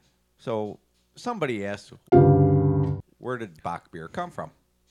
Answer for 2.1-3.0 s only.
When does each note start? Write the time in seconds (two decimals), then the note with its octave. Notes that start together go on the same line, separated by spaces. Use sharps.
2.12 D2 G2 C#3 G4 F5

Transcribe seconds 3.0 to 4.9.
where did Bock beer come from?